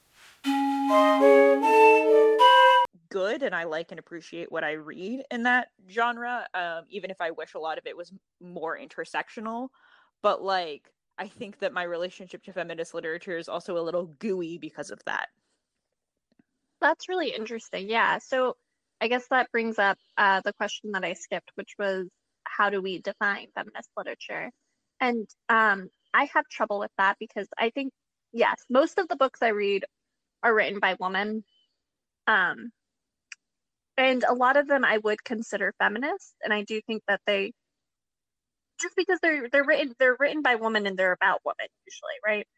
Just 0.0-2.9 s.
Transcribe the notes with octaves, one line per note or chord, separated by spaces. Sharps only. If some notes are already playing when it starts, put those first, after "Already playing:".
C#4
D#5 C6
G#4 C#5
D#4 A4 A5
D5
C5 B5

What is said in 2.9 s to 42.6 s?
good and i like and appreciate what i read in that genre um, even if i wish a lot of it was more intersectional but like I think that my relationship to feminist literature is also a little gooey because of that. That's really interesting. Yeah. So I guess that brings up uh, the question that I skipped, which was how do we define feminist literature? And um, I have trouble with that because I think, yes, most of the books I read are written by women. Um, and a lot of them I would consider feminist. And I do think that they just because they're they're written they're written by women and they're about women usually, right?